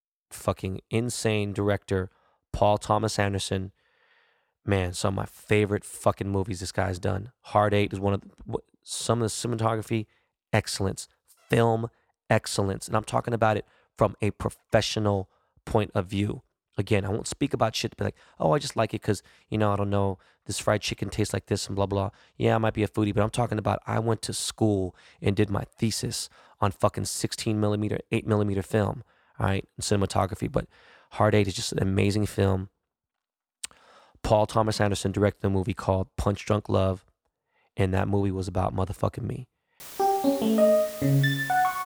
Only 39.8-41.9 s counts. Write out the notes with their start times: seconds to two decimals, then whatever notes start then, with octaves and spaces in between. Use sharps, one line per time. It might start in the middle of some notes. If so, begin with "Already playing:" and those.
40.00 G4
40.24 C#4
40.42 A3
40.58 D#5
41.02 C#3
41.24 A6
41.50 F#5
41.65 C#6